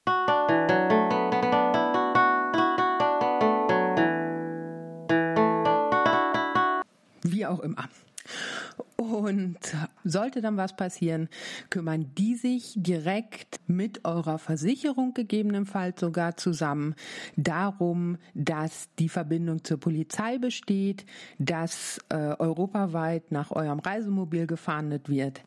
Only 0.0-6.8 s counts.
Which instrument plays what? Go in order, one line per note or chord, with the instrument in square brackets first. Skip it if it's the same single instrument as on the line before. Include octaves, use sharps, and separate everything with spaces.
[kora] F#4
D4
E3
F#3
A3
B3
B3
B3
D4
E4
F#4
F#4
E4 F#4
F#4
D4
B3
A3
F#3
E3
E3
A3
D4
F#4
E4
F#4
E4
F#4